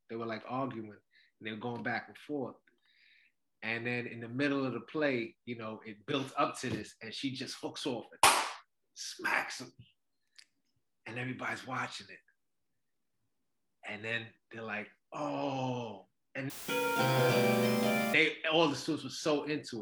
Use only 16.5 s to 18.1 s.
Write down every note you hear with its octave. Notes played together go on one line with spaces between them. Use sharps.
C#4 A#4 B4
C3 C4 E4 F5
B2 G5
B2 G3 A3 D6
D#5 C6
D5 D#5 F5